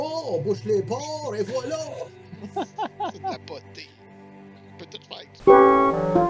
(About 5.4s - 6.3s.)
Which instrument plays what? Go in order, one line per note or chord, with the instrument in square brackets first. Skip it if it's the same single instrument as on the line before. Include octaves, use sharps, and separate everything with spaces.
[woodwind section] A2 C#4 C#6 [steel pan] G4 B4
[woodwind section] D3 E3 F#3
[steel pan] F4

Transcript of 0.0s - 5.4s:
on bouche les ports et voilà. C'est. On peut tout faire avec du